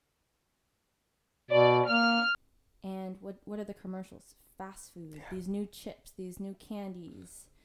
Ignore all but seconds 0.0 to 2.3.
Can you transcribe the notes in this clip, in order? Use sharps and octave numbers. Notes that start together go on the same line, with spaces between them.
B2 D5
A#3 F6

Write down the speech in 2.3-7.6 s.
and what what are the commercials? Fast food. Yeah. These new chips. These new candies.